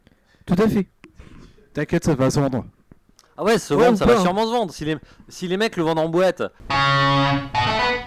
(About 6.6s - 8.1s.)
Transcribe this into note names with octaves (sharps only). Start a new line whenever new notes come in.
C#3
B2
A3
B3